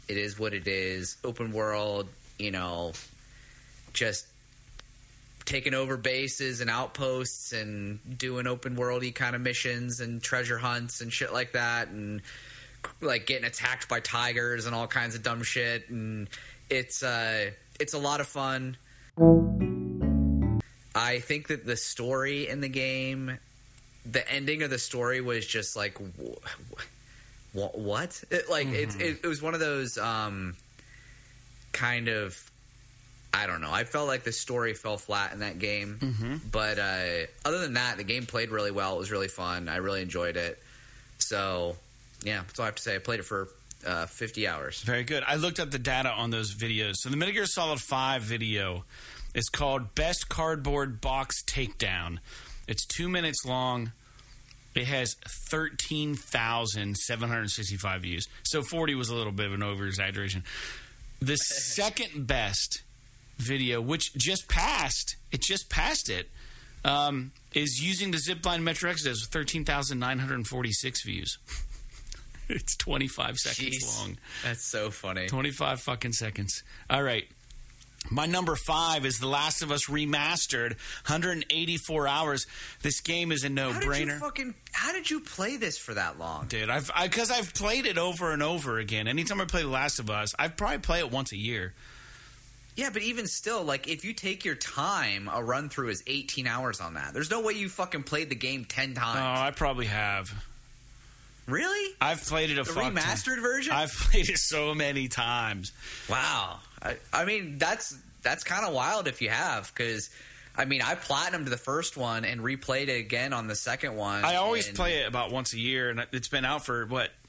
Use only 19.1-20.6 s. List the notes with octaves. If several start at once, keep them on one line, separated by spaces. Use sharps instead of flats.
B1 A2 E3 F#3 A3
B2 G3 D4 F#4
D2 D3 A3 C#4
A2 G3 D4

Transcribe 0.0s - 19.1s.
It is what it is. Open world, you know, just taking over bases and outposts and doing open worldy kind of missions and treasure hunts and shit like that and like getting attacked by tigers and all kinds of dumb shit and it's uh it's a lot of fun.